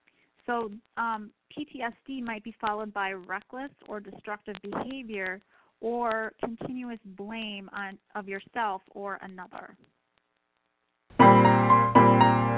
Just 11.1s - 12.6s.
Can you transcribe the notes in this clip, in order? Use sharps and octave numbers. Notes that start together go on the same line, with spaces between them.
A#2 G3 C4 B5
A#5
C6
A#2 G3 C4 B5
A#5